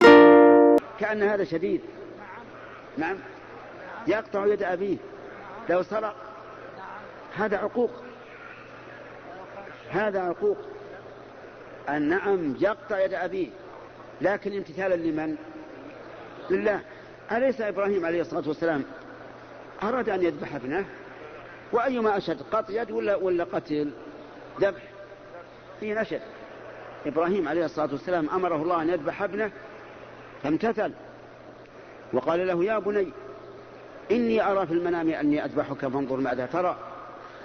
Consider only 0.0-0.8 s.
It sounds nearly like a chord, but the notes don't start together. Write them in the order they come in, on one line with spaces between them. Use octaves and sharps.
F4 A#4 D4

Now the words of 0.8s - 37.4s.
كأن هذا شديد. نعم. يقطع يد أبيه. لو سرق. هذا عقوق. هذا عقوق. النعم يقطع يد أبيه. لكن امتثالا لمن؟ لله. أليس إبراهيم عليه الصلاة والسلام أراد أن يذبح ابنه؟ وأيما أشد قطع يد ولا ولا قتل؟ ذبح. في نشد إبراهيم عليه الصلاة والسلام أمره الله أن يذبح ابنه فامتثل. وقال له يا بني إني أرى في المنام أني أذبحك فانظر ماذا ترى.